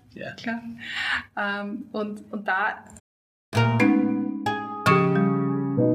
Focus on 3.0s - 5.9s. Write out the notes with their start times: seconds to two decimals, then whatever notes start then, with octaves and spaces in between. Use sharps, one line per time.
3.53 D2 A#2 A#4
3.80 G#3 B3 C#4 D#4
4.46 G#4
4.86 C#3 F3 G4 C#6 D#6 C#7 E7
5.16 G3
5.77 B2 B3 D#4